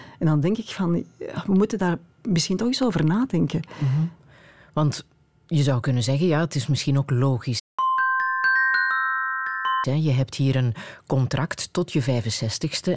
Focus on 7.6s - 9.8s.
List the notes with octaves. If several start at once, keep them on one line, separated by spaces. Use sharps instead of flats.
C6
G6
A6
G6
A#6
F#6
E6
A6
C6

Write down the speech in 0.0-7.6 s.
En dan denk ik van, we moeten daar misschien toch eens over nadenken. Mm. Want je zou kunnen zeggen, ja, het is misschien ook logisch.